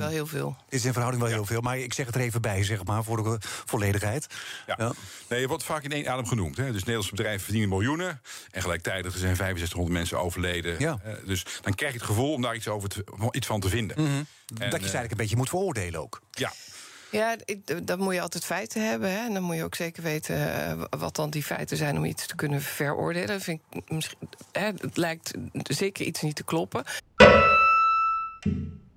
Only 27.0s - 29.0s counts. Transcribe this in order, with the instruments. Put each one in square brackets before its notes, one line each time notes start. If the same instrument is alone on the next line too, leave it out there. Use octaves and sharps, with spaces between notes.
[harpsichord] B4 C#5 E5 [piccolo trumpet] E6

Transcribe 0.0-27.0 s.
wel heel veel. Het is in verhouding wel heel veel. Maar ik zeg het er even bij, zeg maar, voor de volledigheid. Ja. ja. Nee, je wordt vaak in één adem genoemd. Hè. Dus Nederlandse bedrijven verdienen miljoenen. En gelijktijdig er zijn 6500 mensen overleden. Ja. Uh, dus dan krijg je het gevoel om daar iets, over te, iets van te vinden. Mm -hmm. en, dat je ze eigenlijk een beetje moet veroordelen ook. Ja. Ja, dan moet je altijd feiten hebben. Hè? En dan moet je ook zeker weten uh, wat dan die feiten zijn om iets te kunnen veroordelen. Vind ik misschien, hè, het lijkt zeker iets niet te kloppen.